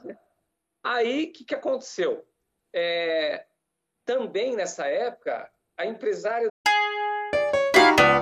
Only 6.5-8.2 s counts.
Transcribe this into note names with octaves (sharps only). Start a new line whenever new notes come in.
G#4
D5
C#5
D#4 E4 F#4 G4 F5
C#2 B3 D5